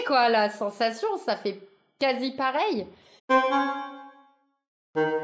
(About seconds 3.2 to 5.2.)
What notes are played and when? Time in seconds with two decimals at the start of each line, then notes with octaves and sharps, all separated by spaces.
3.30 C4
3.51 C#4
4.96 D#3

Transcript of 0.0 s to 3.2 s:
quoi. La sensation, ça fait quasi pareil.